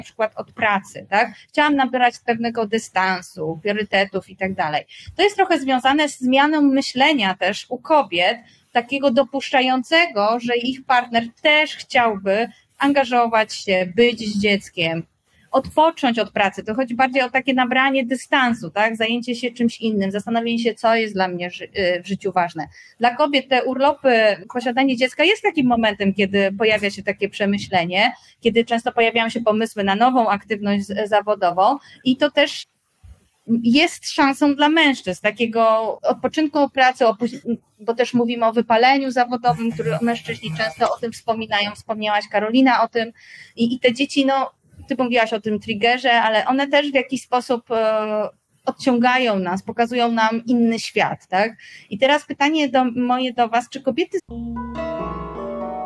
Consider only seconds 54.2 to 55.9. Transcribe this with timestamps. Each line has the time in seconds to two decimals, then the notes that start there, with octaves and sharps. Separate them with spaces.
54.29 C#2 A#3
54.56 B4
54.75 D#3 E5
54.99 B1 E3 F#3 F4 G#4 C#5
55.35 A#3 G4 A4 C#5 D5
55.60 F#3 D#5 E6